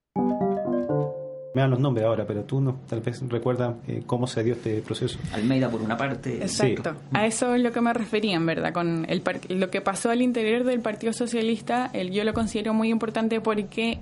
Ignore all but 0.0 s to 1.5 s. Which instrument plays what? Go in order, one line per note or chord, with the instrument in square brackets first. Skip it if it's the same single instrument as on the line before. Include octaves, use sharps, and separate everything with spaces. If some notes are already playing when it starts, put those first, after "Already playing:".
[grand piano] G3 B3 [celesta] G#5
[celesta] D#5
[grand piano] G3 [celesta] F5
[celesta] D#5
[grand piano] B3 F4
[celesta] D5
[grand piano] D3 [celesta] C5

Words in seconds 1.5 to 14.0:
me dan los nombres ahora, pero tú no, tal vez recuerdas eh, cómo se dio este proceso. Almeida por una parte. Exacto. A eso es lo que me refería, en verdad, con el lo que pasó al interior del Partido Socialista, el, yo lo considero muy importante porque